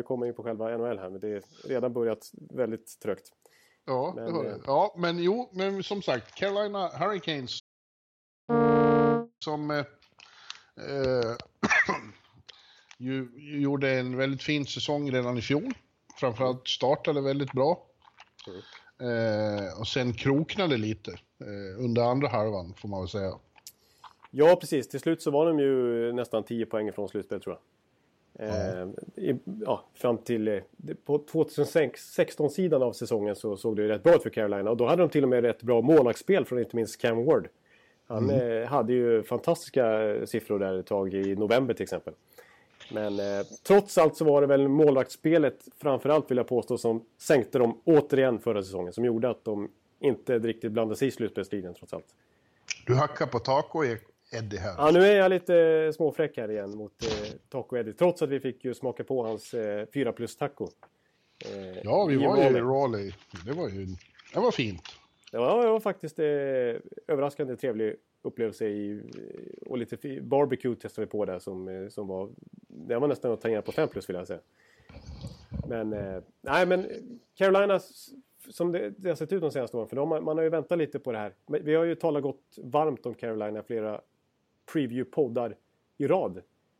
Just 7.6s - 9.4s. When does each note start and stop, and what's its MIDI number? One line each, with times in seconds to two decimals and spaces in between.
8.50 9.14 50
8.50 9.18 58